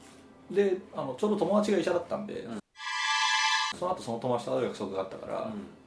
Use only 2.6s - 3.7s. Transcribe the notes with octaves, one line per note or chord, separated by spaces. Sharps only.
A5 B5 C6 D6 G#6 B6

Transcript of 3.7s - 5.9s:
その後その友達と会う約束があったから、